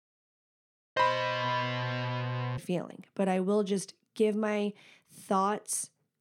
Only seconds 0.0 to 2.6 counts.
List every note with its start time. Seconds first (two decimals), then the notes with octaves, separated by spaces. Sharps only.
0.97 B2 C5 D#5 B5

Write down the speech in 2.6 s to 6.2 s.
feeling. But I will just give my thoughts